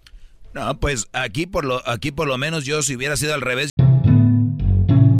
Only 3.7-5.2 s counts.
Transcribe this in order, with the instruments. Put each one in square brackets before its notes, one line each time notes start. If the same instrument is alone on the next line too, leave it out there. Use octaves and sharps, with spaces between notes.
[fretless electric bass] C3 E3
A2 D3 A3 B3
F#1
A2 C3 E3 C#4